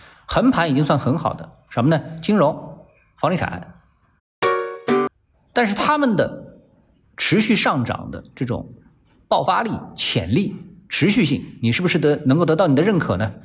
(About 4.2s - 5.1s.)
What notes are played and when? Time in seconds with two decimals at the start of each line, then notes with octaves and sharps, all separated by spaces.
4.42 F#4 A#4 C#5 D5
4.88 D3 B3 G4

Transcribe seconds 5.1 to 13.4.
但是他们的持续上涨的这种爆发力、潜力、持续性，你是不是得能够得到你的认可呢？